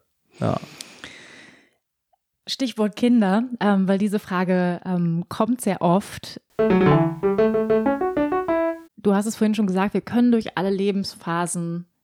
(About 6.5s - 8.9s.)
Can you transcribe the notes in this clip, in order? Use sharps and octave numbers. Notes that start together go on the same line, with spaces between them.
A3
F#3
F#3
D3
E3
G3
A3
A3
A3
C#4
F#4
D4
F#4
E4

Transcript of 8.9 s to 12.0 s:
Du hast es vorhin schon gesagt, wir können durch alle Lebensphasen